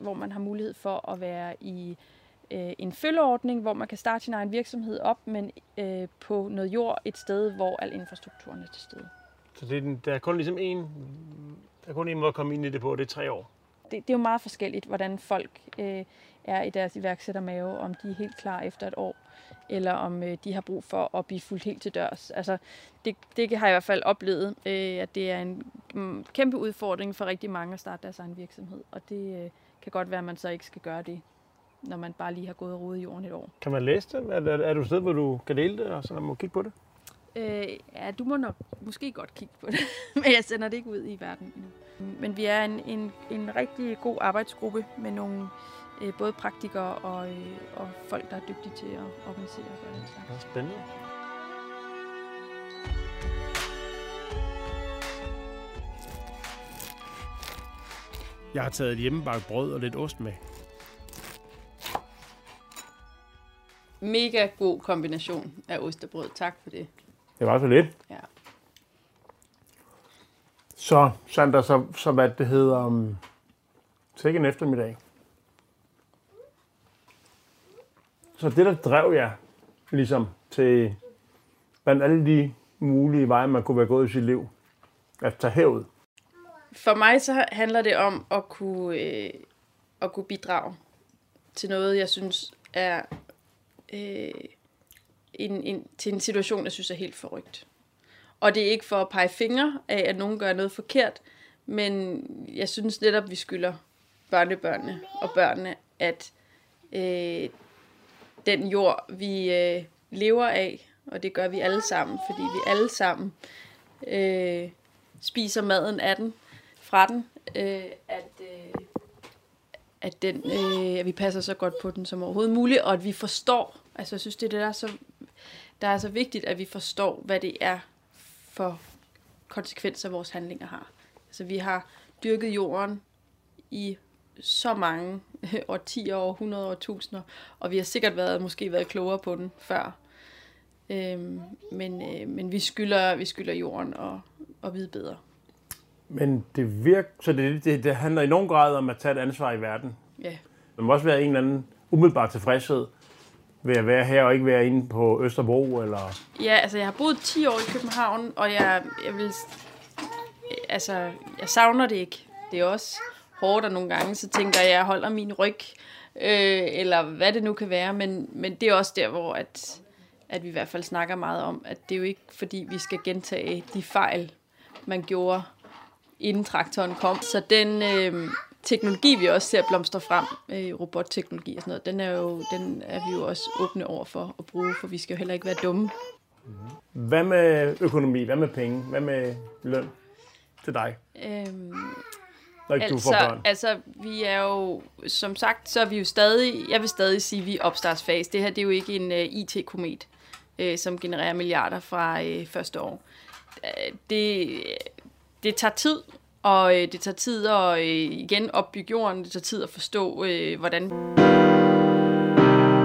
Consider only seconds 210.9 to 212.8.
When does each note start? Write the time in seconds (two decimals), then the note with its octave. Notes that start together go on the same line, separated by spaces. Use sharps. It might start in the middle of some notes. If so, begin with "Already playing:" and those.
Already playing: F3 B3
211.17 D#3 G3 B3 F4
212.37 C3 D#3 G3